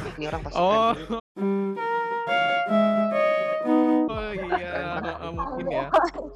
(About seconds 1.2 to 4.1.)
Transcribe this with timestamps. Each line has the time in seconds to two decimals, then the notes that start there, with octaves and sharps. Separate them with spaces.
1.38 G3
1.79 A#4
2.28 C#5 F5
2.68 G#3 E5
3.13 C#5 D#5
3.64 B3 D#4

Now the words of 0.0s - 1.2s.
"Ih, ini orang pasukan. oh